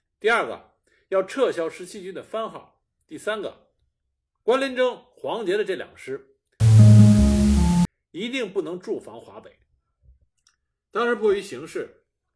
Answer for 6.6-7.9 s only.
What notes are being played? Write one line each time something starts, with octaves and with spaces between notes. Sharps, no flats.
A2
G#3
G#3
C#2
C#2
F3